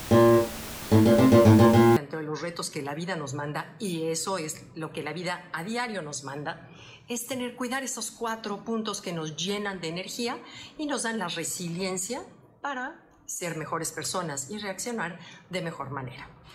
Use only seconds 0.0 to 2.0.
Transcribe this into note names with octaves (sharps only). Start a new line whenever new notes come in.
A#2
A2
A#2
C3
A#2
A2
A#2
A#2